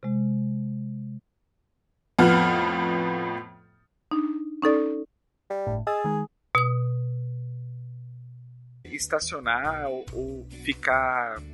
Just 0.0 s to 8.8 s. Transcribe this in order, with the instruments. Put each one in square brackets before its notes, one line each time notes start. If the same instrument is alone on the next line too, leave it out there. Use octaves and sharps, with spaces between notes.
[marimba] C3 G#3
[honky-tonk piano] F2 A2 F3 B3 F#5 F6
[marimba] D4 D#4
C#4 D#4 A4 D5
[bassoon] G3
[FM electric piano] G1 A2
[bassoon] G#4 [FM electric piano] D#5 E6 A6
[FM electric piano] D#3 G#3
[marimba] B2 D#6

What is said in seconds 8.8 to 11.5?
estacionar ou, ou ficar